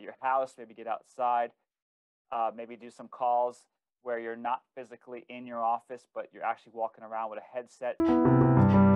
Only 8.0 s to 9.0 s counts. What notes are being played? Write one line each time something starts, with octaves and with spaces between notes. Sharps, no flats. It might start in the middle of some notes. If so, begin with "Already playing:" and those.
Already playing: E4
B3
C3
C3
G2
G3